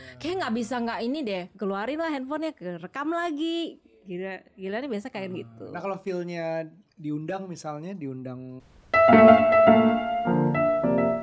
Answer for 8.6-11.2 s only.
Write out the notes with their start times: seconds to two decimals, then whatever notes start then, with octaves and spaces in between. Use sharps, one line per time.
8.94 E5
9.08 A#2 A3 F5
9.18 E5
9.28 F5
9.38 E5
9.52 E5
9.67 A#2 A3 F5
10.25 D3 F3 A#3
10.55 E5
10.83 C3 F3 A#3 D5
10.98 E5